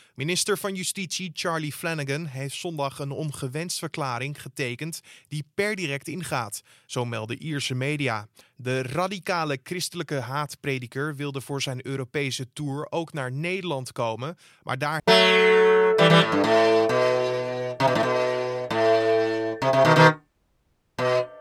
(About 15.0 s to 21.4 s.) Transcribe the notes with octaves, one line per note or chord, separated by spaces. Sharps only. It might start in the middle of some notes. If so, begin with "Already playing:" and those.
F#3 A3
E3 G3
E3 G3
A2
G2
A2
B2
C3
B2
A2
B2
A2
C3
C3
B2 D#3
B2 D#3
B2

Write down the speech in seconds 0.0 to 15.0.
Minister van Justitie Charlie Flanagan heeft zondag een ongewenst verklaring getekend die per direct ingaat, zo melden Ierse media. De radicale christelijke haatprediker wilde voor zijn Europese tour ook naar Nederland komen, maar daar